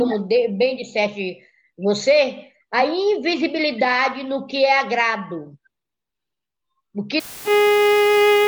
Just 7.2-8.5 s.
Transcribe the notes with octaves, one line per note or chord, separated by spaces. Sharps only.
G#4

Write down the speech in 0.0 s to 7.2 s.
como de, bem disseste você, a invisibilidade no que é agrado. O que